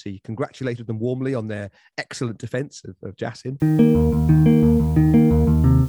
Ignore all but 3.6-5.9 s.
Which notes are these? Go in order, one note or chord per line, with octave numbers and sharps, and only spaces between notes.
D#3
A#3
D#2
D#2
D#3
A#3
D#2
D#2
D#3
A#3
D#2
D#2
C3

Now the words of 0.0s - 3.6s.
He congratulated them warmly on their excellent defence of, of